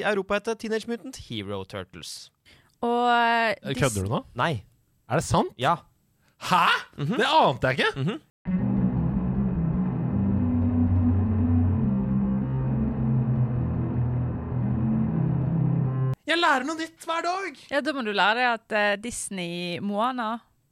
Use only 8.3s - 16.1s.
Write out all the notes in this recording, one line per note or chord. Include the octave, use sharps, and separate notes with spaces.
F#3
B2 G3
C2 F#3
F#3
C2 E3
G3
C2 F#3
C2 G3
F#3
C2 E3
C2 F#3
B2 E3
F#2 G3
F#2
B3
F#2
B3
F#2
F#2 B3
C4
F#2 B3
A3
F#2
B3
F#2
C3 A3
C2 G3
C2 G3
C2 G3
C3 C4
C2
A3
C2
B3
A3
C3
B2
B2
E2
B2
B2
E2
E2
B2
G3
C3 A3
E2
C3 E3
C3
D#3
C3 E3
C3
C3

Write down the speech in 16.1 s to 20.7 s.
Jeg lærer noe nytt hver dag! Ja, da må du lære deg at uh, Disney Moana